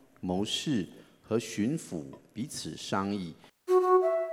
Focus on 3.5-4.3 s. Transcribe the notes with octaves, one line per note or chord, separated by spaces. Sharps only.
F#4
F#4
E5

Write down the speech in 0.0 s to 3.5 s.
谋士和巡抚彼此商议，